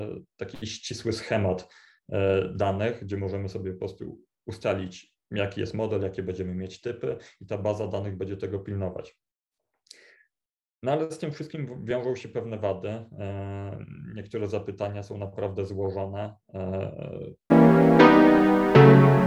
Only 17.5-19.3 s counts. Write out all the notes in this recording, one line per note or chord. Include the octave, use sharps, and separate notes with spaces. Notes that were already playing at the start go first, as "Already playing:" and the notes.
Already playing: E3 G3 A#3 C#4
G3 B3 D#4
C#3 F#3 A3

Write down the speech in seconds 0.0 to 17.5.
taki ścisły schemat danych, gdzie możemy sobie po prostu ustalić, jaki jest model, jakie będziemy mieć typy i ta baza danych będzie tego pilnować. No ale z tym wszystkim wiążą się pewne wady. E, niektóre zapytania są naprawdę złożone, e,